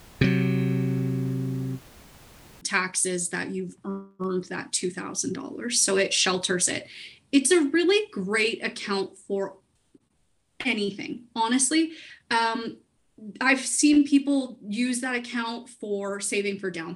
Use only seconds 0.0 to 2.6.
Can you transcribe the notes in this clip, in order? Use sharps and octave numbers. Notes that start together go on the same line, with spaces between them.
C3 F#3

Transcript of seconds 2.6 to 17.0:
taxes that you've earned that $2,000. So it shelters it it's a really great account for anything, honestly. Um, I've seen people use that account for saving for down